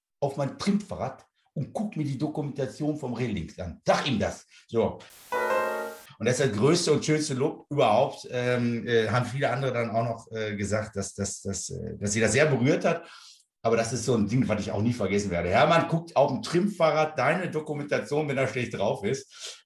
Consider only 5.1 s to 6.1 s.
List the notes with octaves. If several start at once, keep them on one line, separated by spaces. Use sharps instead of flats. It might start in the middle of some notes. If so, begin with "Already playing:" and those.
A3 C#4 F#4 A#4 B4 D#5
C5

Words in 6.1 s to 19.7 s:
Und das ist das größte und schönste Lob überhaupt. Ähm, äh, haben viele andere dann auch noch äh, gesagt, dass, dass, dass, äh, dass sie das sehr berührt hat. Aber das ist so ein Ding, was ich auch nie vergessen werde. Hermann guckt auf dem Trimmfahrrad deine Dokumentation, wenn er schlecht drauf ist.